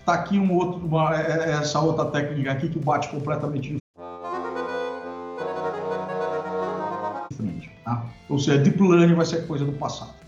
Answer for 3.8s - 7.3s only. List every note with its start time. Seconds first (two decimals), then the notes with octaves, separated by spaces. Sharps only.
3.96 F2 F3
4.23 F4
4.32 F2 F3 F#4
4.44 A#4
4.55 B4
4.68 F2 F3 B4
5.02 F2 F3
5.37 F#2 D#3 F#3 B4
5.47 C#5
5.55 B4
5.64 A#4
5.73 F#2 D#3 F#3 G#4
5.90 B4
6.08 F#2 D#3 F#3 C#5
6.20 B4
6.32 A#4
6.44 F#2 D#3 F#3 A#4
6.61 F#4
6.67 G#4
6.79 G#2 F3 D#4
6.90 F4
7.03 D#4
7.13 F3 C#4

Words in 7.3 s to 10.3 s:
frente. Tá? Ou seja, deep learning vai ser coisa do passado.